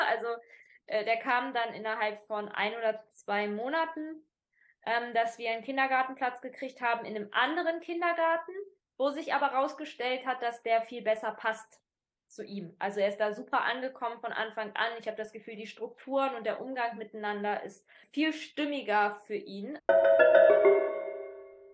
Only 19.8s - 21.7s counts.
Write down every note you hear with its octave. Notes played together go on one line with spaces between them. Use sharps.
C#5 E5
C#5 E5
B4 D#5
C#5 E5
G#4
G4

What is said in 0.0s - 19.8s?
Also äh, der kam dann innerhalb von ein oder zwei Monaten, ähm, dass wir einen Kindergartenplatz gekriegt haben in einem anderen Kindergarten, wo sich aber rausgestellt hat, dass der viel besser passt zu ihm. Also er ist da super angekommen von Anfang an. Ich habe das Gefühl, die Strukturen und der Umgang miteinander ist viel stimmiger für ihn,